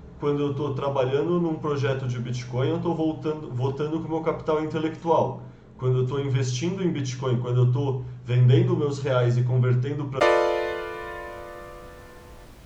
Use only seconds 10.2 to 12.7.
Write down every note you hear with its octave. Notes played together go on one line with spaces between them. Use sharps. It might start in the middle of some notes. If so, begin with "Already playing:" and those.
F4 A4 B4 D5 D#5 F5